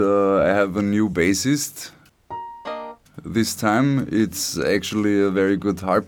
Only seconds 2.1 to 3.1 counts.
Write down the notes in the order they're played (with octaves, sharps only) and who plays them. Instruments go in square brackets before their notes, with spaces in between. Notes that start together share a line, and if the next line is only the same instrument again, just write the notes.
[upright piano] A#5
[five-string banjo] A#3 D4 G4 A#4 D#5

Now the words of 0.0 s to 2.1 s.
uh, I have a new bassist